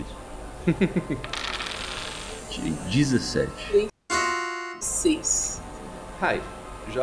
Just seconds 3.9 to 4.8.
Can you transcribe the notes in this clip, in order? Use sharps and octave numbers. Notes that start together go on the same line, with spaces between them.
F4 F#4 D#5 E5